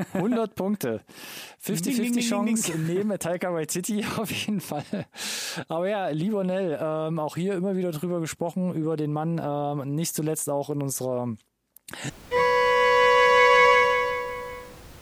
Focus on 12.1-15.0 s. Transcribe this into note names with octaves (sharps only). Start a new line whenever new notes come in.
B4 C#5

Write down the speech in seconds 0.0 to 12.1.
100 Punkte. Ding, ding, 50-50 ding, Chance ding. neben Taika Waititi auf jeden Fall. Aber ja, Libonell, ähm, auch hier immer wieder drüber gesprochen, über den Mann, ähm, nicht zuletzt auch in unserer